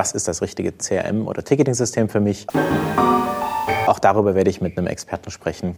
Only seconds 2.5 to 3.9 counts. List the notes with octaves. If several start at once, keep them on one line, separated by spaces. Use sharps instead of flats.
D#3 E3 F#4 A4 C#5 G6
D#2 D#3 G#3 A3
F#3 G#3 B3 F#5 A#5 D6
D5
A5 A#5
A1 A4 G5 C#7